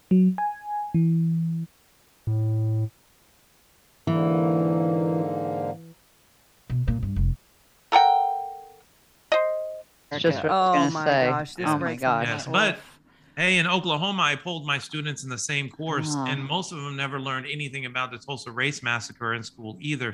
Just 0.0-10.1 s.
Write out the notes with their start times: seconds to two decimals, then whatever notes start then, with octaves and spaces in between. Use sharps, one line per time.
0.11 F#3
0.38 G#5
0.94 E3
2.27 A2
4.07 G#2 D3 E3 A#3
6.70 B2
6.88 A#2
7.03 G2
7.16 F1
7.92 A4 A#4 F#5 G5
9.32 C5 D#5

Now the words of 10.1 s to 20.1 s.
that's just what I oh was my say. gosh, this Oh my breaks gosh. Yes, but hey, in Oklahoma, I pulled my students in the same course, Oh. and most of them never learned anything about the Tulsa race massacre in school either.